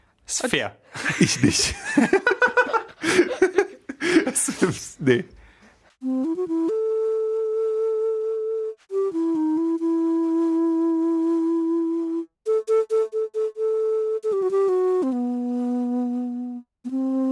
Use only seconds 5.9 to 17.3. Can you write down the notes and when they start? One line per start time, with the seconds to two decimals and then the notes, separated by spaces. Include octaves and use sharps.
6.03 C4
6.25 E4
6.36 F#4
6.48 E4
6.69 A4
8.91 G4
9.13 E4
9.36 D#4
9.57 E4
9.80 E4
12.47 A4
12.68 A4
12.91 A4
13.13 A4
13.35 A4
13.57 A4
14.24 A4
14.33 G4
14.42 F#4
14.51 G4
14.69 F#4
15.03 C4
15.12 B3
16.85 B3
16.91 C4